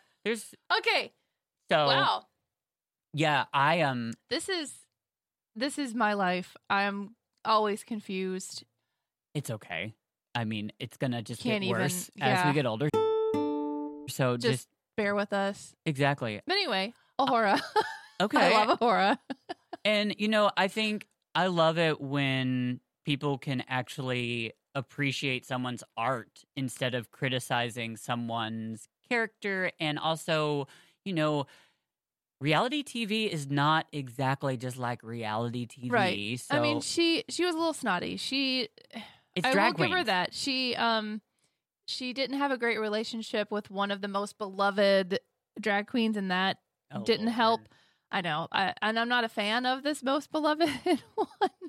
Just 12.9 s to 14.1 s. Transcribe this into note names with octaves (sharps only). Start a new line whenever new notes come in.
A4
D4